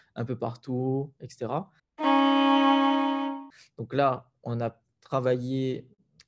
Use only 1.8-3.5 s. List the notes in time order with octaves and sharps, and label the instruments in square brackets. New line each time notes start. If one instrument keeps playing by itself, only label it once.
[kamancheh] C#4 D#4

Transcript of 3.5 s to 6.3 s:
Donc là, on a travaillé